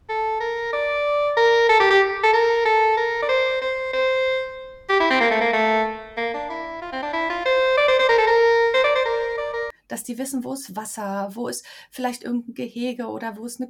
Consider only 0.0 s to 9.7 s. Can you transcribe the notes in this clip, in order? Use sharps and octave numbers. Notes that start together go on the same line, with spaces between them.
A4
A#4
D5
A#4
A4
G4
G4
A4
A#4
A4
A#4
D5
C5
C5
C5
G4
E4
C4
A#3
A3
A#3
A3
A#3
D4
E4
F4
C4
D4
E4
F4
C5
D5
C5
C5
A#4
A4
A#4
C5
D5
C5
A#4
D5
A#4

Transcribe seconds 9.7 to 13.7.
Dass die wissen, wo ist Wasser, wo ist vielleicht irgendein Gehege oder wo ist eine